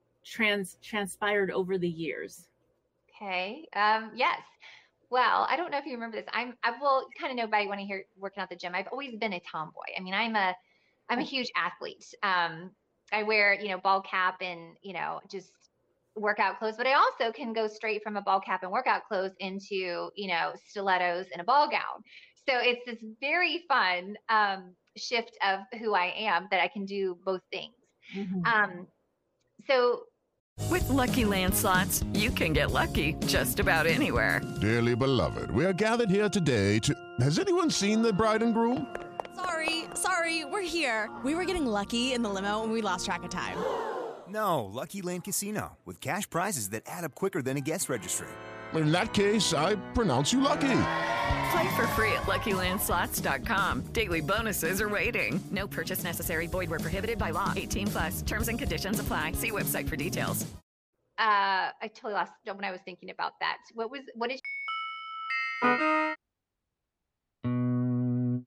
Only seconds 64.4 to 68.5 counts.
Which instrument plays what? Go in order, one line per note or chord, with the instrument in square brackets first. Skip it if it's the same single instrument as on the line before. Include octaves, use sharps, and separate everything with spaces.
[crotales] C#7
E6 F#7
A#6 C7 E7
[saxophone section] D3 G#3 B3 [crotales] F6 A#6
[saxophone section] D#4
[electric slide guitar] B2